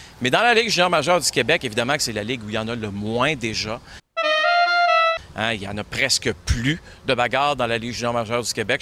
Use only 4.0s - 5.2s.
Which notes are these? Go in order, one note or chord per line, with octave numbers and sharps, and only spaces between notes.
E5
D#5
F5
F5
E5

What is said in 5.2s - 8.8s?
Hein, il y en a presque plus de bagarres dans la Ligue junior majeure du Québec.